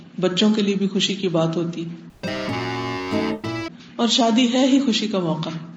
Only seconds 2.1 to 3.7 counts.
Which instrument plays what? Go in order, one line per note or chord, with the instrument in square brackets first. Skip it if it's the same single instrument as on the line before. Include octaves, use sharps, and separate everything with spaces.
[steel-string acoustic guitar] G3 D#4 [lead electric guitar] C5 E5
[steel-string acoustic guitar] A#2 [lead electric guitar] C#4 F#4
[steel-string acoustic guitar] D#2 A3 D#4
[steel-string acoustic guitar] A#2 [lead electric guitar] E4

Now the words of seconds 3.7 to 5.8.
اور شادی ہے ہی خوشی کا موقع۔